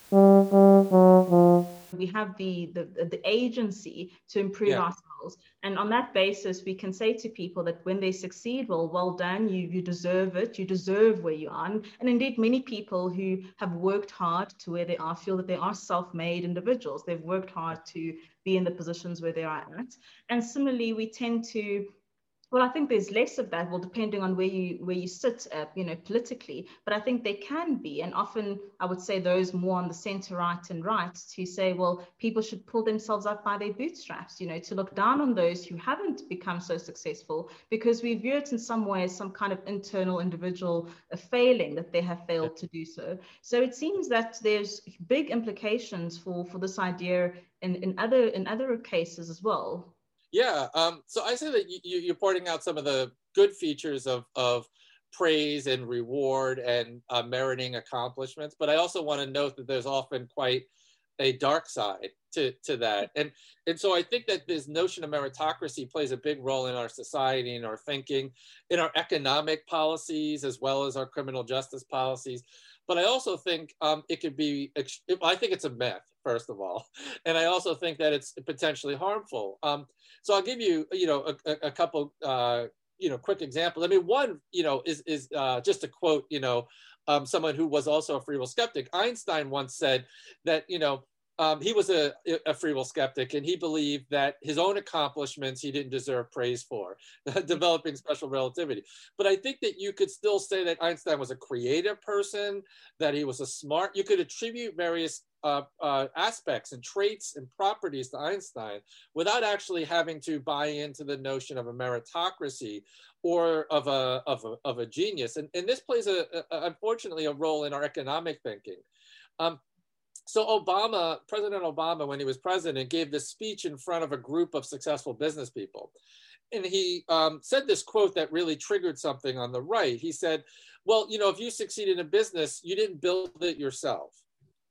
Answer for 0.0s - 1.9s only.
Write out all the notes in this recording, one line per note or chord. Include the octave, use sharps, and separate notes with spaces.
G3
G3
F#3
F3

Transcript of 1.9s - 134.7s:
We have the, the, the agency to improve yeah. ourselves. And on that basis, we can say to people that when they succeed, well, well done, you, you deserve it, you deserve where you are. And, and indeed, many people who have worked hard to where they are feel that they are self made individuals. They've worked hard to be in the positions where they are at. And similarly, we tend to well, I think there's less of that. Well, depending on where you where you sit, uh, you know, politically. But I think there can be, and often I would say those more on the centre right and right to say, well, people should pull themselves up by their bootstraps. You know, to look down on those who haven't become so successful because we view it in some ways some kind of internal individual failing that they have failed to do so. So it seems that there's big implications for for this idea in in other in other cases as well. Yeah. Um, so I say that you, you're pointing out some of the good features of, of praise and reward and uh, meriting accomplishments, but I also want to note that there's often quite a dark side to, to that. And, and so I think that this notion of meritocracy plays a big role in our society, in our thinking, in our economic policies, as well as our criminal justice policies. But I also think um, it could be, I think it's a myth, first of all. And I also think that it's potentially harmful. Um, so I'll give you, you know, a, a couple, uh, you know, quick examples. I mean, one, you know, is, is uh, just to quote, you know, um, someone who was also a free will skeptic. Einstein once said that, you know, um, he was a, a, free will skeptic and he believed that his own accomplishments he didn't deserve praise for, developing special relativity. But I think that you could still say that Einstein was a creative person, that he was a smart, you could attribute various uh, uh, aspects and traits and properties to Einstein without actually having to buy into the notion of a meritocracy or of a, of a, of a genius. And, and this plays, a, a, unfortunately, a role in our economic thinking. Um, so Obama, President Obama, when he was president, gave this speech in front of a group of successful business people. And he um, said this quote that really triggered something on the right. He said, well, you know, if you succeed in a business, you didn't build it yourself.